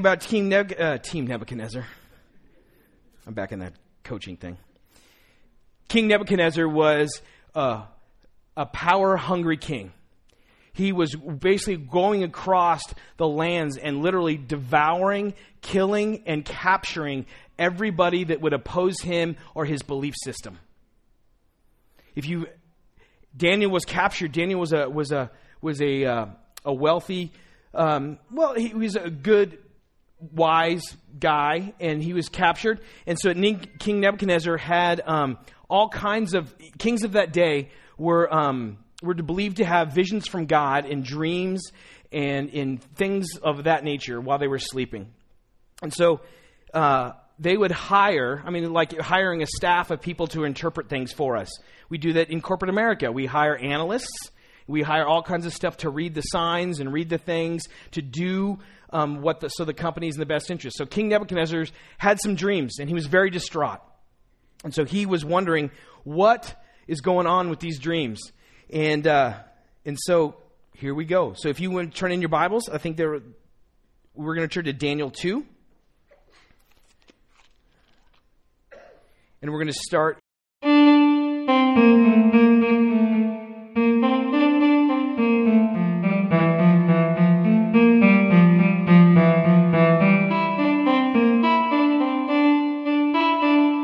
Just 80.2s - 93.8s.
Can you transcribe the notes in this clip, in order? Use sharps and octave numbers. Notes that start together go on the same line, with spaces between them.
D4
C4
A#3
A3
A#3
A#3
A3
A#3
C4
D4
D4
C4
A#3
A3
F3
G3
E3
F3
E3
F3
A3
A#3
G3
F3
G3
F3
E3
F3
E3
G3
E4
D4
C4
A#3
E4
D4
C4
D4
D4
E4
D4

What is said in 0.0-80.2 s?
about Team, uh, Team Nebuchadnezzar, I'm back in that coaching thing. King Nebuchadnezzar was uh, a power hungry king. He was basically going across the lands and literally devouring, killing, and capturing everybody that would oppose him or his belief system. If you, Daniel was captured. Daniel was a was a was a uh, a wealthy, um, well, he was a good wise guy, and he was captured. And so King Nebuchadnezzar had um, all kinds of kings of that day were um, were believed to have visions from God in dreams and in things of that nature while they were sleeping. And so uh, they would hire, I mean, like hiring a staff of people to interpret things for us. We do that in corporate America. We hire analysts. We hire all kinds of stuff to read the signs and read the things, to do um, what the, so the company's in the best interest. So King Nebuchadnezzar had some dreams, and he was very distraught. And so he was wondering what is going on with these dreams. And, uh, and so here we go. So if you want to turn in your Bibles, I think there, we're going to turn to Daniel 2. And we're going to start